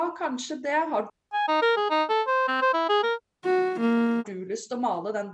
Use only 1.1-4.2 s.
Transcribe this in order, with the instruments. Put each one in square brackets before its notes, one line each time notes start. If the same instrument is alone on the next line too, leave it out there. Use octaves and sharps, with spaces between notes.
[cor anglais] G#5
D#4
A#4
G#4
D#4
A4
C5
C4
C5
E4
G#4
A#4
[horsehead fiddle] F#4
A#3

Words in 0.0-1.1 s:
kanskje det. Har